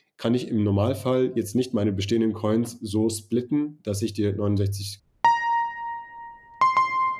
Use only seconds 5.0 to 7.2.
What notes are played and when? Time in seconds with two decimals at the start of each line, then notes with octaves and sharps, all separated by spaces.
5.24 A#5
6.61 C6
6.77 C6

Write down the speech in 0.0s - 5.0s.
kann ich im Normalfall jetzt nicht meine bestehenden Coins so splitten, dass ich dir 69